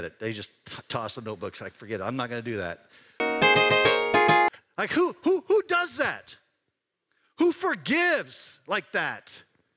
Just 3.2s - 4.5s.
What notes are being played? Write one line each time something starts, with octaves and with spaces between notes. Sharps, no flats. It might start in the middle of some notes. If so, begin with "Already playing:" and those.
Already playing: A#3 C#4 D#4 F#4 A#4
G#4 C5
C5 D#5
C5 D#5
A#4 C#5
F4 G#4
F4 G#4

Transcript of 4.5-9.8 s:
Like, who, who, who does that? Who forgives like that?